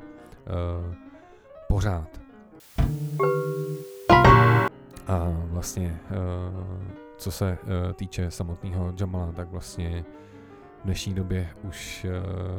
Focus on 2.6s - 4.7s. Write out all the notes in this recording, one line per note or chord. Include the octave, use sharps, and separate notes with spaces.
D3 D#3
G4 B4
C2 B3 F4 A#4 B5
F#1 A#2 D3 G4 A#5 C#6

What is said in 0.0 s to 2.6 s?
uh, pořád.